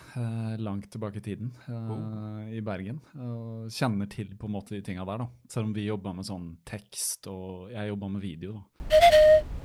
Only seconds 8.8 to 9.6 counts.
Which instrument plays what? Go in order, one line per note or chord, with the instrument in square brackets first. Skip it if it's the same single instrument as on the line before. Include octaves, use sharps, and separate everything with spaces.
[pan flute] D#5
F5
D#5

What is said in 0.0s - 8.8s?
uh, langt tilbake i tiden eh, i Bergen. Og kjenner til på en måte de tinga der, da. Selv om vi jobba med sånn tekst, og jeg jobba med video, da.